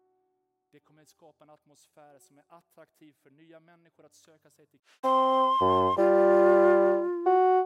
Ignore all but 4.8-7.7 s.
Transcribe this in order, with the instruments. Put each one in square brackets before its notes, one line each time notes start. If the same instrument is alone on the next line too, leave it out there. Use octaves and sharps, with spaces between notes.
[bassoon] C4 [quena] C6
[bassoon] F#2
[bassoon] G3 [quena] F4
[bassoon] F#4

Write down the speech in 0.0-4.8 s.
Det kommer skapa en atmosfär som är attraktiv för nya människor att söka sig till